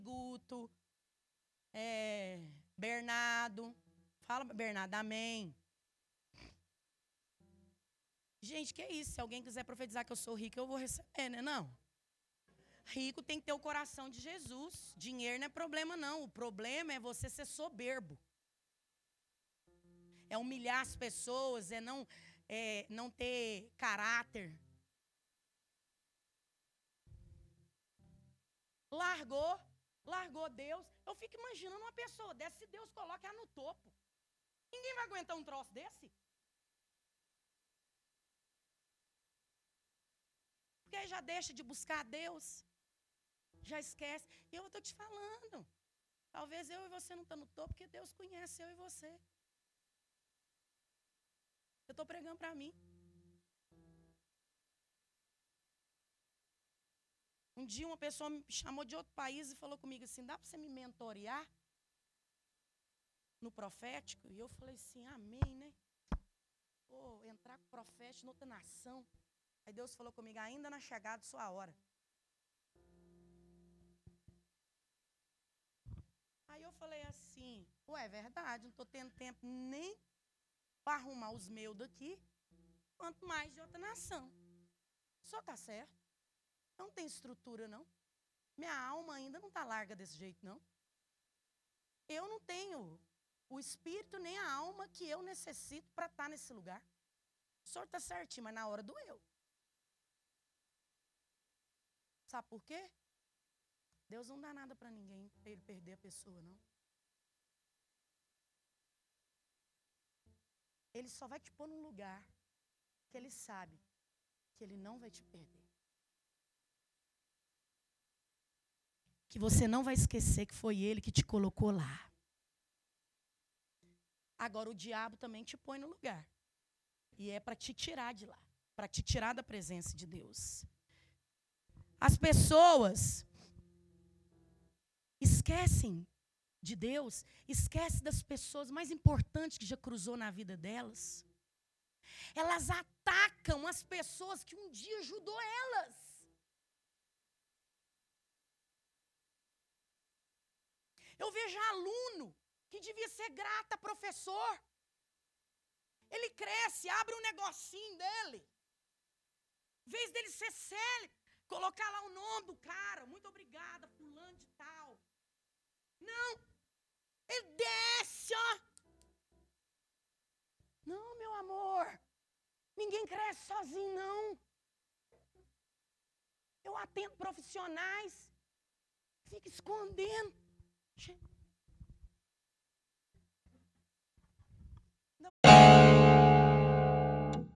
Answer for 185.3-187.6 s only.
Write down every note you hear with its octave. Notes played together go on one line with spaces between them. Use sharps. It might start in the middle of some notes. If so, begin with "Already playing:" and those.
D2 G#3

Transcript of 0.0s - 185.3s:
Guto. É, Bernardo. Fala, Bernardo, amém. Gente, que é isso? Se alguém quiser profetizar que eu sou rico, eu vou receber, né? Não. Rico tem que ter o coração de Jesus. Dinheiro não é problema, não. O problema é você ser soberbo. É humilhar as pessoas, é não, é não ter caráter. Largou, largou Deus. Eu fico imaginando uma pessoa dessa, se Deus coloca ela no topo. Ninguém vai aguentar um troço desse. Porque aí já deixa de buscar a Deus. Já esquece. E eu estou te falando. Talvez eu e você não tá no topo, porque Deus conhece eu e você. Eu estou pregando para mim. Um dia uma pessoa me chamou de outro país e falou comigo assim: dá para você me mentorear no profético? E eu falei assim: amém, né? Pô, entrar com profético em outra nação. Aí Deus falou comigo, ainda na chegada sua hora. Aí eu falei assim, ué, é verdade, não estou tendo tempo nem para arrumar os meus daqui, quanto mais de outra nação. Só tá certo. Não tem estrutura, não. Minha alma ainda não está larga desse jeito, não. Eu não tenho o espírito nem a alma que eu necessito para estar tá nesse lugar. O senhor está certinho, mas na hora do eu. Sabe por quê? Deus não dá nada para ninguém para ele perder a pessoa, não. Ele só vai te pôr num lugar que ele sabe que ele não vai te perder. Que você não vai esquecer que foi ele que te colocou lá. Agora o diabo também te põe no lugar. E é para te tirar de lá, para te tirar da presença de Deus. As pessoas esquecem de Deus, esquecem das pessoas mais importantes que já cruzou na vida delas. Elas atacam as pessoas que um dia ajudou elas. Eu vejo aluno que devia ser grata, professor. Ele cresce, abre um negocinho dele. Em vez dele ser sério, Colocar lá o nome do cara. Muito obrigada, fulano de tal. Não. Ele desce, ó. Não, meu amor. Ninguém cresce sozinho, não. Eu atendo profissionais. Fica escondendo. Dá